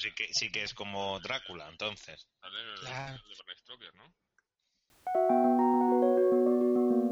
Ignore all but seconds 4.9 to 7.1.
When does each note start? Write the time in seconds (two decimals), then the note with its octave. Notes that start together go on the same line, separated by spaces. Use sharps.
5.07 F#5
5.15 F#4 E5
5.29 B3 G5
5.44 B3 G5
5.59 F#4 A#5
5.73 B3
5.81 F#5
5.88 F#4 B4
6.02 F#4 C#5
6.17 F#4
6.32 B3
6.46 B3 D5
6.61 F#4
6.76 B3
6.90 A#3